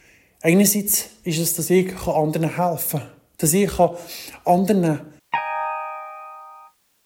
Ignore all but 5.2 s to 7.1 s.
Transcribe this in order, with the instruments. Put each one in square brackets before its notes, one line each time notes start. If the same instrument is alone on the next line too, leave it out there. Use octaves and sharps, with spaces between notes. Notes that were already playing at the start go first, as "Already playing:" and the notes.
[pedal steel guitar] D#5 G5 G#5 A#5